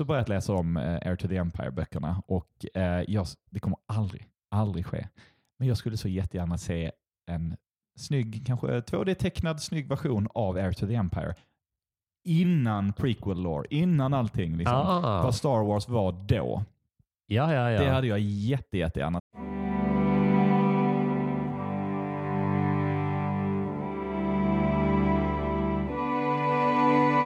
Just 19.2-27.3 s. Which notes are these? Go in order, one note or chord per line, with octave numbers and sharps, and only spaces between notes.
D2 D3 G3 B3
G2 D3 G3
D2 D3 G3 E4
D3 B3 D4 B4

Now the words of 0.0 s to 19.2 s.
börjat läsa om eh, Air to the Empire-böckerna och eh, jag, det kommer aldrig, aldrig ske. Men jag skulle så jättegärna se en snygg, kanske 2D-tecknad snygg version av Air to the Empire innan prequel lore, innan allting. Liksom. Ah. Vad Star Wars var då. Ja, ja, ja. Det hade jag jätte, jättegärna